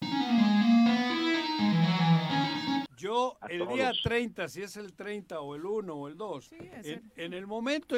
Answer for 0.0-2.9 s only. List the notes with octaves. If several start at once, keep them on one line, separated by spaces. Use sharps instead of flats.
D#4
C#4
B3
A#3
G#3
A#3
B3
E4
D#4
G#3
E3
F#3
E3
D#3
C#4
D#4
D#4
C#4